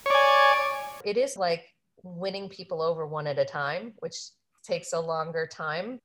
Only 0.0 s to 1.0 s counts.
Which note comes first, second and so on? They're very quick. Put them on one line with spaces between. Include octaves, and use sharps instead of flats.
C#5 D5 G#5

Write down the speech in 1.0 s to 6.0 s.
It is like winning people over one at a time, which takes a longer time.